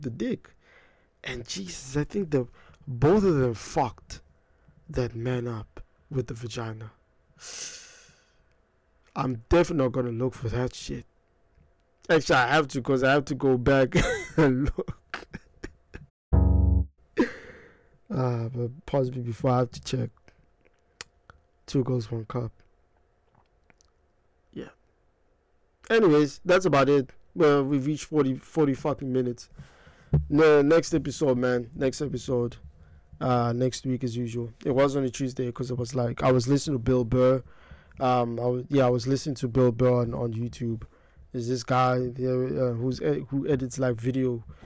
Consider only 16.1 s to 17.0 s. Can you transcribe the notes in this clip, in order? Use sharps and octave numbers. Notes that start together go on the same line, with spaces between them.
C#2 F#2 C#3